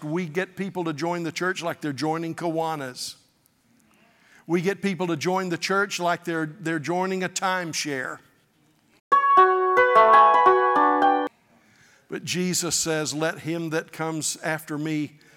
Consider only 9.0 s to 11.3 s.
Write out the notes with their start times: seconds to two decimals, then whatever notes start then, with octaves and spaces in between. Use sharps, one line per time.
9.12 C#5
9.37 F#4
9.77 B4
9.95 A3
10.13 G#5
10.34 B5
10.46 F#4
10.76 D4
11.02 G5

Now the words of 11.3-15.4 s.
But Jesus says, Let him that comes after me